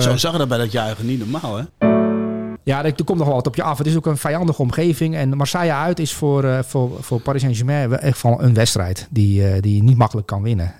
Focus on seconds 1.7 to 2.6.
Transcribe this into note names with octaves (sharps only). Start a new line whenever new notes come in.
A2 F#3 A3 D5